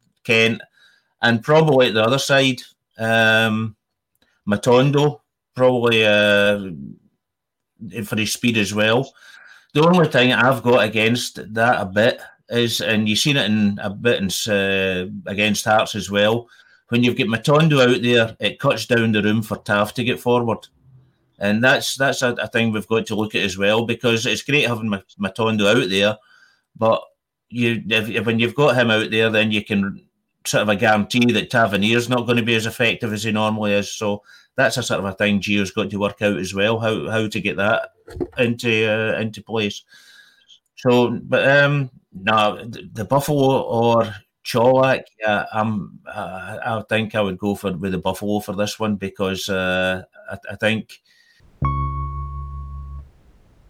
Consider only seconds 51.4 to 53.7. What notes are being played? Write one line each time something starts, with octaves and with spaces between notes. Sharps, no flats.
C#2 C#6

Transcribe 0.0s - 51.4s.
Kent, and probably at the other side, um, Matondo probably uh, for his speed as well. The only thing I've got against that a bit is, and you've seen it in a bit in, uh, against Hearts as well. When you've got Matondo out there, it cuts down the room for Tav to get forward, and that's that's a, a thing we've got to look at as well because it's great having Matondo out there, but you if, when you've got him out there, then you can sort of a guarantee that Tavernier's not going to be as effective as he normally is. So that's a sort of a thing Gio's got to work out as well, how how to get that into uh, into place. So, but um, no, the, the Buffalo or yeah, I'm. Uh, I think I would go for with the Buffalo for this one because uh, I, I, think